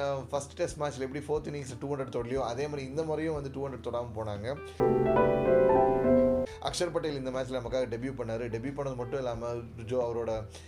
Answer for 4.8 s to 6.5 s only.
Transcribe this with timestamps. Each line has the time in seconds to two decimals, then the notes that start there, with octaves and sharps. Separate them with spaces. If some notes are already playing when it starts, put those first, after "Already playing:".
Already playing: C2 C3 F#4 G4 A4 B4
4.88 A3
5.06 E5
5.16 A3 B4 D5
5.45 F#3 C5 E5
5.69 A5
5.75 C3 E5 G5
6.04 E2 C5 E5